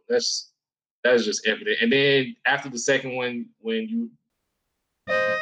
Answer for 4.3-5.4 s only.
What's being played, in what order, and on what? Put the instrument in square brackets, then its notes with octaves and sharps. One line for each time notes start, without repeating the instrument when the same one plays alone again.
[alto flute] C5 [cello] D#5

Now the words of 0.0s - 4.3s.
That's that's just evident. And then after the second one, when you